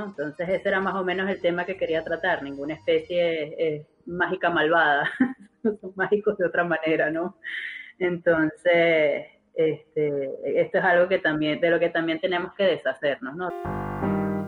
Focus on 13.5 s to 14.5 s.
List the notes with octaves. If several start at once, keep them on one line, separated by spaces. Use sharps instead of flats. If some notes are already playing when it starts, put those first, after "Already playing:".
Already playing: F4 G4
G1
G2 D#3 G3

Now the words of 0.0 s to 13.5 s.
Entonces ese era más o menos el tema que quería tratar. Ninguna especie es, mágica malvada, son mágicos de otra manera, ¿no? Entonces, este, esto es algo que también, de lo que también tenemos que deshacernos, ¿no?